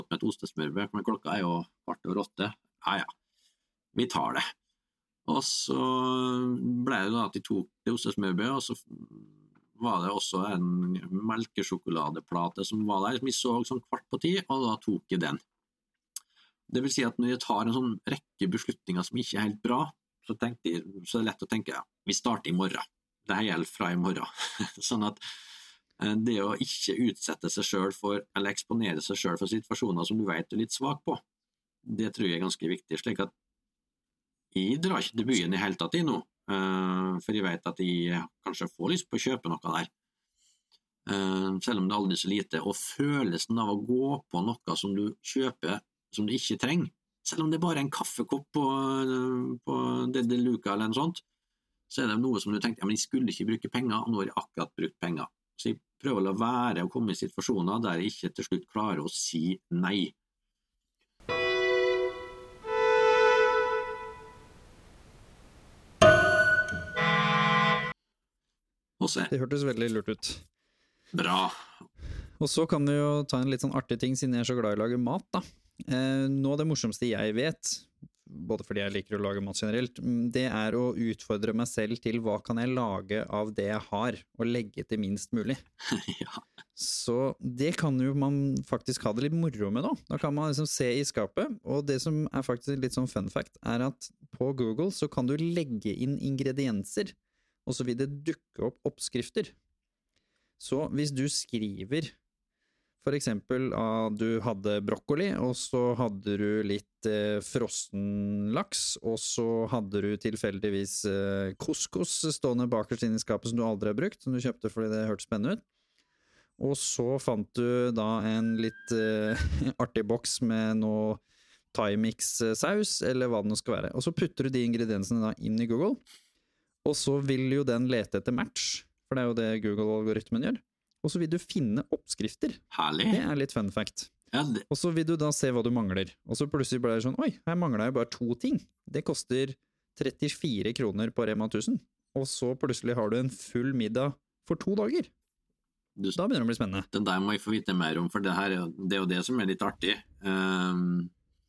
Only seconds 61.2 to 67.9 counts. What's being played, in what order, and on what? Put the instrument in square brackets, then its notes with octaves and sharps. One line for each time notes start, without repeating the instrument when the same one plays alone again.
[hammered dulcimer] E4 F#4 G4 [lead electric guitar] B4
[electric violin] A4 B4
[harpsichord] D#4 F4 D5 [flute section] F#6
[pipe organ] D3 E3 G#3 E5 C6 D6